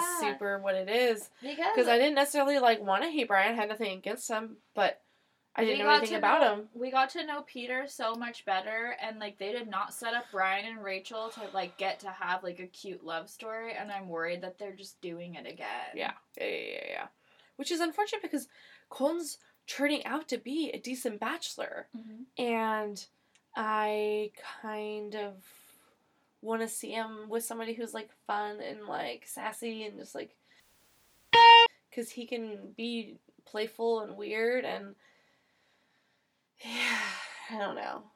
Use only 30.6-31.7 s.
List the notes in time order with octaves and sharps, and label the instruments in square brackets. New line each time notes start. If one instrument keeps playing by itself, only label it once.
[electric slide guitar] A#4 [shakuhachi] A#5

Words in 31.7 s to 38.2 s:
because he can be playful and weird and yeah, I don't know.